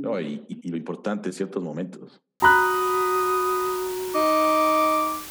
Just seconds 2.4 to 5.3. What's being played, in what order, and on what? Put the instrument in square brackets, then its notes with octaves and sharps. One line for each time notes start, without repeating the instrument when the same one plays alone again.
[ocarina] F#4 [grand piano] A#5 B5 F#6 [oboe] D#6
[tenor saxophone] D#4 [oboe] D6